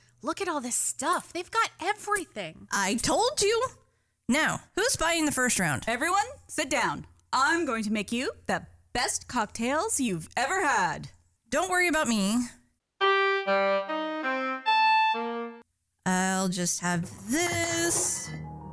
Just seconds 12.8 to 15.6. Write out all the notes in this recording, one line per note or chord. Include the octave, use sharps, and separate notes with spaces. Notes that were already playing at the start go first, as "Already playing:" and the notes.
G4
G3
D#4
C4
A5
A#3